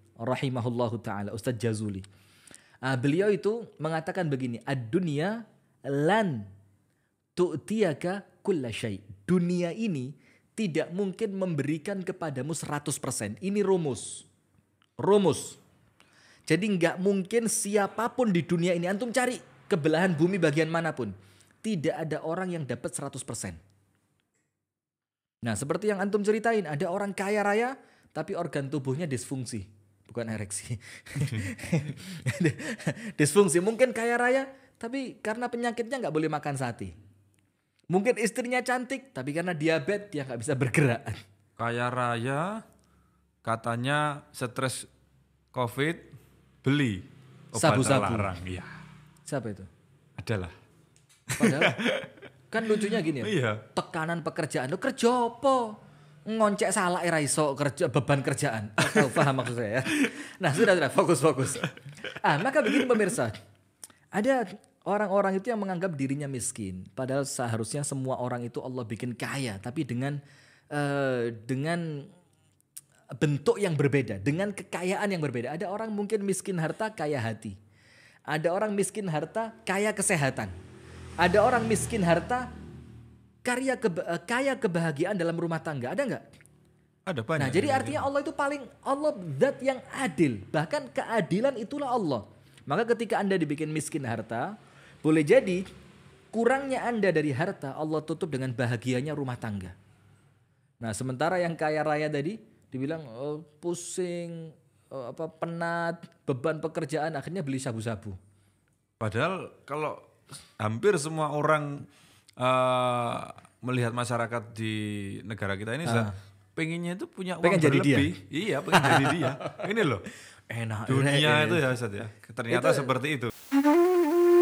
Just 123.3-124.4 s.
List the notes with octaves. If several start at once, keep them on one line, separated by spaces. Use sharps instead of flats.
C#4
D4
F4
F#4
F4
D4
F4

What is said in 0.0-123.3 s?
rahimahullahu taala, Ustadz Jazuli. Ah, beliau itu mengatakan begini, ad-dunya lan tu'tiyaka kulla syai. Dunia ini tidak mungkin memberikan kepadamu 100%. Ini rumus. Rumus. Jadi nggak mungkin siapa pun di dunia ini antum cari ke belahan bumi bagian mana pun. Tidak ada orang yang dapat 100%. Nah, seperti yang antum ceritain, ada orang kaya raya tapi organ tubuhnya disfungsi, bukan ereksi. disfungsi mungkin kaya raya tapi karena penyakitnya nggak boleh makan sate. Mungkin istrinya cantik tapi karena diabetes dia nggak bisa bergerak. Kaya raya, katanya stres COVID, beli obat Sabu-sabu. terlarang. Iya, Siapa itu? adalah. Padahal kan lucunya gini ya. Iya. Tekanan pekerjaan. Lo kerja apa? Ngoncek salah era iso kerja beban kerjaan. Tahu paham maksud saya ya. Nah, sudah sudah fokus fokus. Ah, maka begini pemirsa. Ada orang-orang itu yang menganggap dirinya miskin, padahal seharusnya semua orang itu Allah bikin kaya, tapi dengan eh, dengan bentuk yang berbeda, dengan kekayaan yang berbeda. Ada orang mungkin miskin harta, kaya hati. Ada orang miskin harta, kaya kesehatan. Ada orang miskin harta, karya keba- eh, kaya kebahagiaan dalam rumah tangga. Ada nggak? Ada banyak. Nah, jadi artinya Allah itu paling Allah zat yang adil. Bahkan keadilan itulah Allah. Maka ketika Anda dibikin miskin harta, boleh jadi kurangnya Anda dari harta Allah tutup dengan bahagianya rumah tangga. Nah, sementara yang kaya raya tadi dibilang oh, pusing, oh, apa penat, beban pekerjaan akhirnya beli sabu-sabu. Padahal kalau hampir semua orang eh, melihat masyarakat di negara kita ini uh. pengennya itu punya uang Pengen jadi dia. berlebih. Iya, pengen jadi dia. Ini loh. Enak. Dunia itu ya Ustaz ya. Ternyata seperti itu.